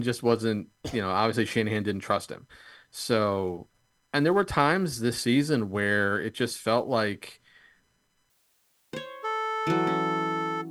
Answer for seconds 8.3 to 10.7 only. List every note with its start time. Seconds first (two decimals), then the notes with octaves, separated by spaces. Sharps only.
8.93 C5 C#5
9.24 A4
9.67 E3 F#3
9.87 C#4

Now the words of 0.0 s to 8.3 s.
just wasn't you know obviously Shanahan didn't trust him. So and there were times this season where it just felt like